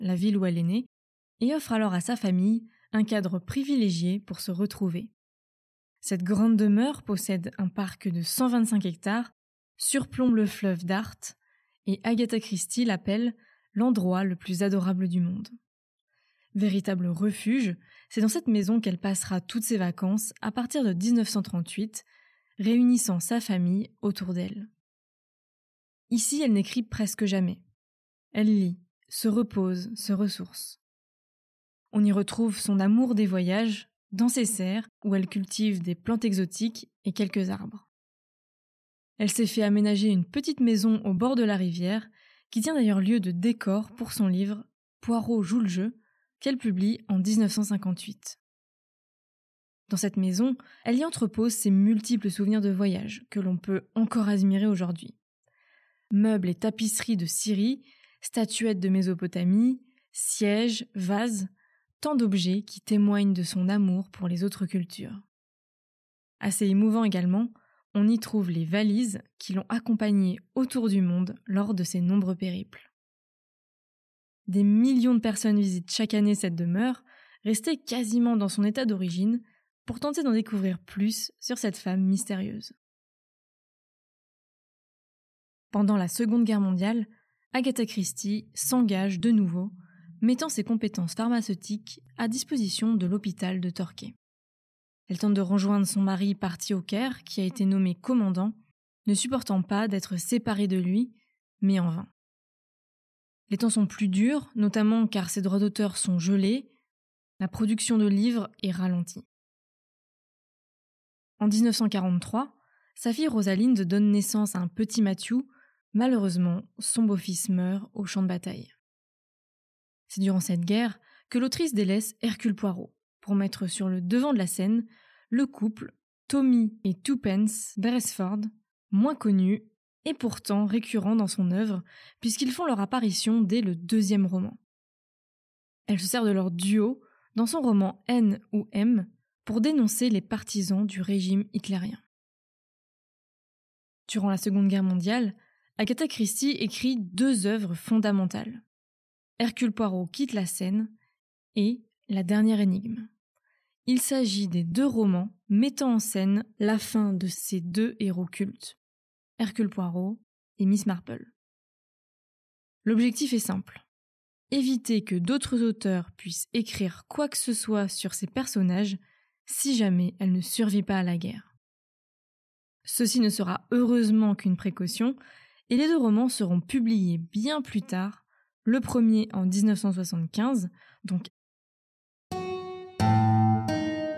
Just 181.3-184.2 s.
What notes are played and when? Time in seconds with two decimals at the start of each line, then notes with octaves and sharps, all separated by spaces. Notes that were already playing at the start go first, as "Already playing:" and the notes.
182.31 F#4
183.00 A2
183.68 D#4